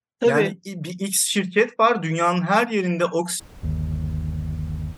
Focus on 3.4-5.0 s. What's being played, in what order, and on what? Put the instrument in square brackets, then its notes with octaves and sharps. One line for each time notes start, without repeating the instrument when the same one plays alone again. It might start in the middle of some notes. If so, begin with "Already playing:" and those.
[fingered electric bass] G1 D#2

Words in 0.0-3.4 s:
Tabii. Yani bir X şirket var dünyanın her yerinde o,